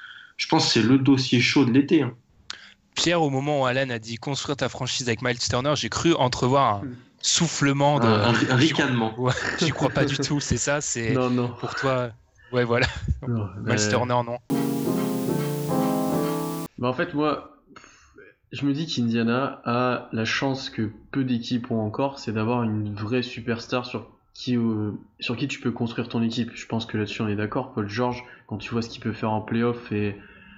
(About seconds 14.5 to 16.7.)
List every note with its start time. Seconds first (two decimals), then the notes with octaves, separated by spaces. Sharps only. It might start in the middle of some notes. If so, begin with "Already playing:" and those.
Already playing: C#3 E3 G3 A#3 C#4
14.85 C3 F3 G#3
15.26 D3 F3 A3
15.69 E3 G#3 C4 D#4
16.10 E3 A3 D4